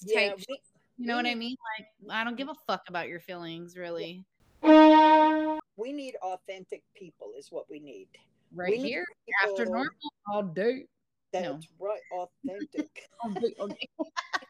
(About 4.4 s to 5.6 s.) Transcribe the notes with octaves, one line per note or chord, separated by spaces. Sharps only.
D#4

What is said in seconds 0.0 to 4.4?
Yeah. We, you know what I mean? Like, I don't give a fuck about your feelings, really.